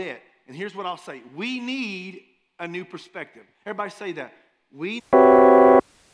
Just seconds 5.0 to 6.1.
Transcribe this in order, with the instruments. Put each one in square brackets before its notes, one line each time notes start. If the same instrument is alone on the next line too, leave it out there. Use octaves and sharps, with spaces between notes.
[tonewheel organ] C4 F#4 G4 B4 C#5 E5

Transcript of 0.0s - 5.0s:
debt. And here's what I'll say. We need a new perspective. Everybody say that. We